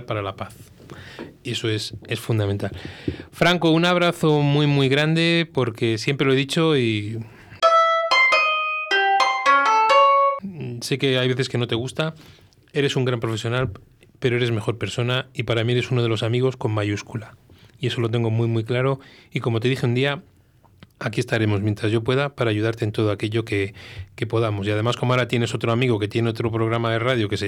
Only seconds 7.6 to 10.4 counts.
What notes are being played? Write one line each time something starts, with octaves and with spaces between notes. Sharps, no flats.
E5
C6
D#5
G4
C6
C#4
A4
C#5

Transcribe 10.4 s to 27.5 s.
sé que hay veces que no te gusta. Eres un gran profesional, pero eres mejor persona y para mí eres uno de los amigos con mayúscula. Y eso lo tengo muy, muy claro. Y como te dije un día, aquí estaremos mientras yo pueda para ayudarte en todo aquello que, que, podamos. Y además, como ahora tienes otro amigo que tiene otro programa de radio que se